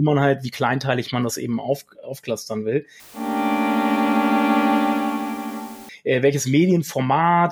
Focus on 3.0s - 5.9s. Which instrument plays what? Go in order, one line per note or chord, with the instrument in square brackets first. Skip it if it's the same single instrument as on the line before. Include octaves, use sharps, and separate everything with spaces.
[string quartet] A3 A#3 C#4 D4 G4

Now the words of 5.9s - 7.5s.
Äh, welches Medienformat?